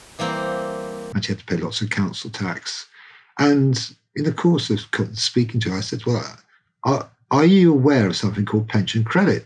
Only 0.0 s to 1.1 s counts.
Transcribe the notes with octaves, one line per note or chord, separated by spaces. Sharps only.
E3 G3 A#3 C4